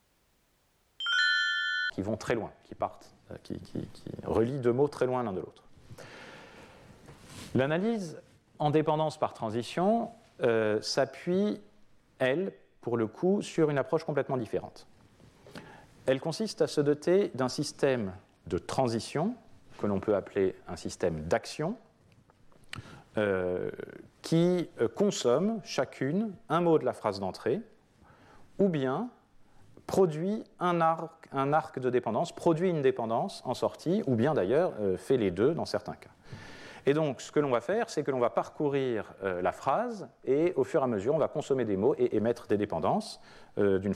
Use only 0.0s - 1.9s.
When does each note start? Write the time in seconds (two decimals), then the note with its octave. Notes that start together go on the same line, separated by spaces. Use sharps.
1.00 G7
1.06 F6
1.12 F#6
1.19 A6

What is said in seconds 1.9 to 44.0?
qui vont très loin, qui partent, euh, qui, relient deux mots très loin l'un de l'autre. L'analyse en dépendance par transition euh, s'appuie, elle, pour le coup, sur une approche complètement différente. Elle consiste à se doter d'un système de transition que l'on peut appeler un système d'action, euh, qui consomme chacune un mot de la phrase d'entrée, ou bien produit un arc, de dépendance, produit une dépendance en sortie, ou bien d'ailleurs euh, fait les deux dans certains cas. Et donc, ce que l'on va faire, c'est que l'on va parcourir la phrase et au fur et à mesure, on va consommer des mots et émettre des dépendances d'une